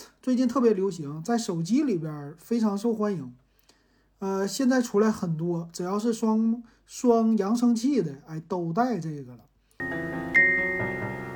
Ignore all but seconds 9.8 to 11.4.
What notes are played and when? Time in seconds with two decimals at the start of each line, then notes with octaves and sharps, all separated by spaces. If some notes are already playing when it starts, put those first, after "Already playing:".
Already playing: F2 C#3 A#6
9.91 E3
10.13 F2
10.35 F#3 A#6 C7
10.58 F#3
10.79 C2
11.02 C2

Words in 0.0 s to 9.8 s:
最近特别流行，在手机里边非常受欢迎。呃，现在出来很多，只要是双双扬声器的，哎，都带这个了。